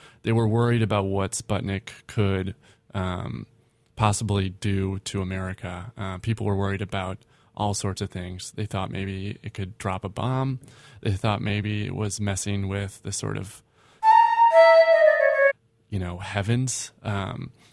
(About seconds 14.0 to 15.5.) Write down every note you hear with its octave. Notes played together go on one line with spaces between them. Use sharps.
A5
A#5
E5
D#5
D5
C#5
C#5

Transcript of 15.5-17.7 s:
you know heavens um,